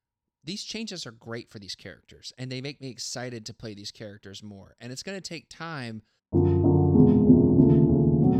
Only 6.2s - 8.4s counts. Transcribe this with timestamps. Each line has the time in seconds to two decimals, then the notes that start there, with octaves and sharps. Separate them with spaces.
6.32 F#2 D3 F3
6.63 F#2 D3 F3
6.94 E1 E2 C3 F3 G#3
7.26 E1 E2 C3 F3 G#3
7.57 D#2 C#3 F3 A3 C#4
7.88 D#2 C#3 F3 A3 C#4
8.21 B2 F#3 A3 C4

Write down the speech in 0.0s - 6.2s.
these changes are great for these characters and they make me excited to play these characters more and it's going to take time